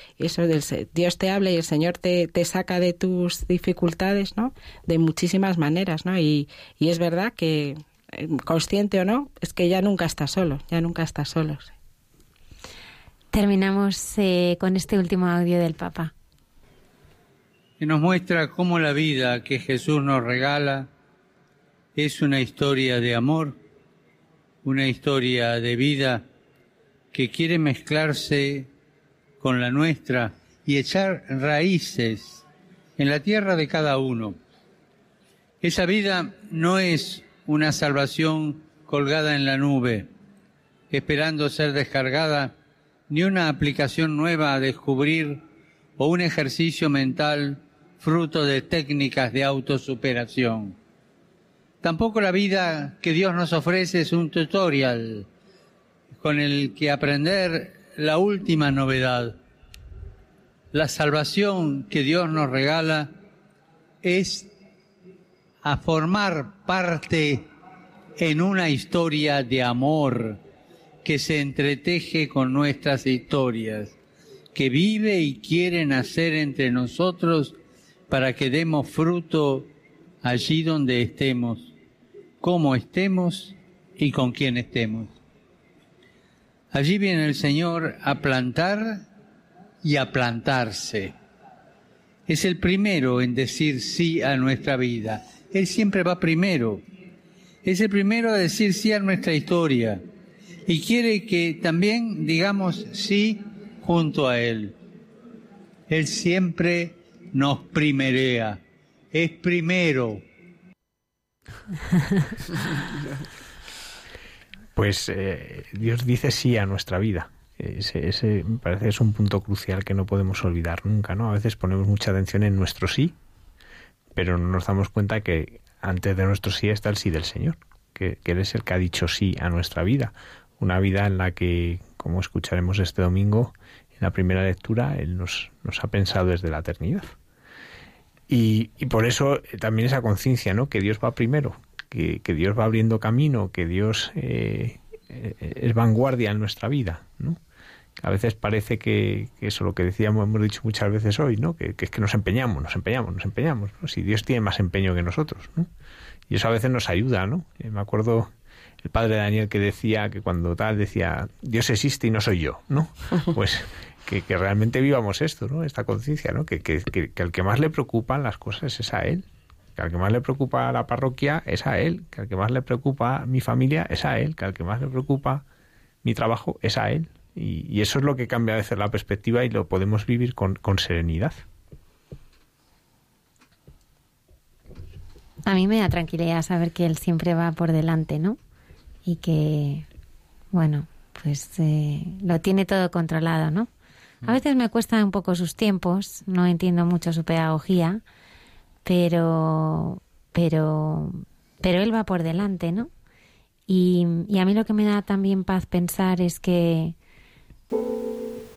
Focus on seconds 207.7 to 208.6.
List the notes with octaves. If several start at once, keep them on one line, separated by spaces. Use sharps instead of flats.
A#3 C4 G4 A4 B4